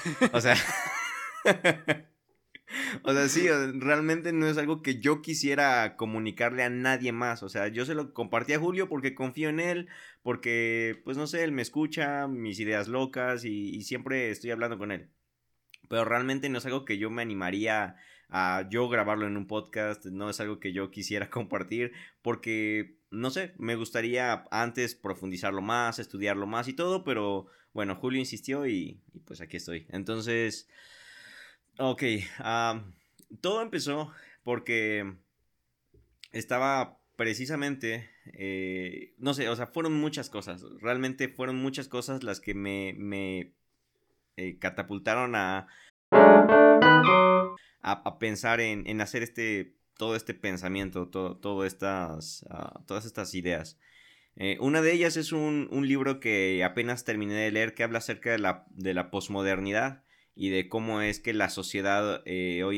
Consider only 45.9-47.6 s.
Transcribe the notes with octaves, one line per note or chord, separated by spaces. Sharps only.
F#3 G#3 A3 C#4 D4
A3 D4
D#3 B3 B4 B5 F#6
F#3 C6 D6 D#6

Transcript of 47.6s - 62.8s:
a, pensar en, en, hacer este, todo este pensamiento, todo, estas, ah, todas estas ideas. Eh, una de ellas es un, un, libro que apenas terminé de leer que habla acerca de la, de la posmodernidad y de cómo es que la sociedad eh, hoy